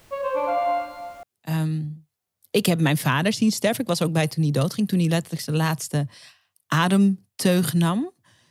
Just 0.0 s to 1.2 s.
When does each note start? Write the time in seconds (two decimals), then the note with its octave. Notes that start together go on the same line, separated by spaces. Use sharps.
0.12 C#5
0.24 C5
0.35 D4
0.47 F5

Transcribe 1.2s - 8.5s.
Um, ik heb mijn vader zien sterven. Ik was ook bij toen hij doodging. Toen hij letterlijk zijn laatste ademteug nam.